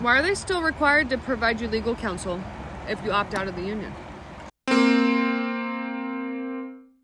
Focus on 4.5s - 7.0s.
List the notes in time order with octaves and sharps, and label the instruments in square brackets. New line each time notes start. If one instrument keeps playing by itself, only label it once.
[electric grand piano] A#3 C4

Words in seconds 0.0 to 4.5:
why are they still required to provide you legal counsel if you opt out of the union?